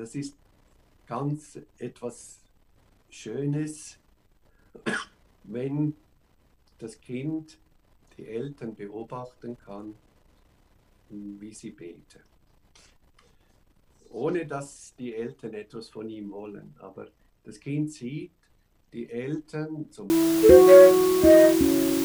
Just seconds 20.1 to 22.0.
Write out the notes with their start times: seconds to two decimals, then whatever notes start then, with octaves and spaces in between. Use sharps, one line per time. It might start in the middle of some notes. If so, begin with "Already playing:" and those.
Already playing: E4
20.43 A4
20.49 F#4 C5
20.68 C#5
21.24 E4 D#5
21.61 C#4